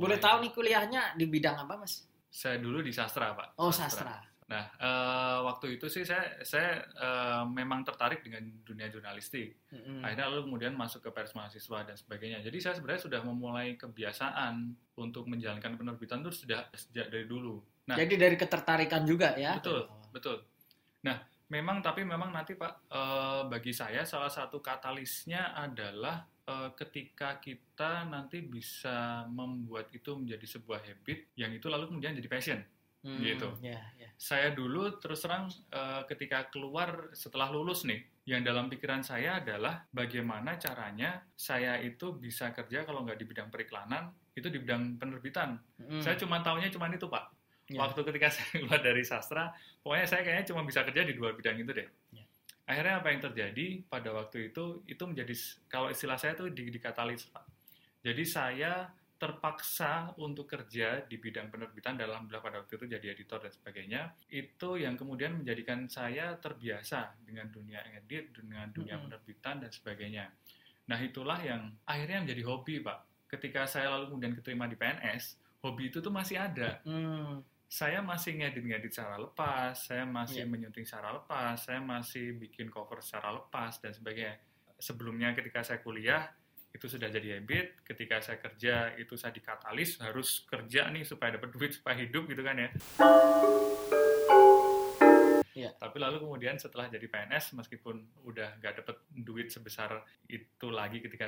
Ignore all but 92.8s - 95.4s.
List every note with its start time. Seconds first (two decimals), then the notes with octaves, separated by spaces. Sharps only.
92.99 D4 D#4 C5 E5 C6 D6
93.43 G#4
93.92 A4 D5
94.29 G4 C5 G#5 C6
95.01 D4 E4 F#4 A4 A#4 D5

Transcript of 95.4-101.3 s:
Iya. Tapi lalu kemudian setelah jadi PNS meskipun udah nggak dapat duit sebesar itu lagi ketika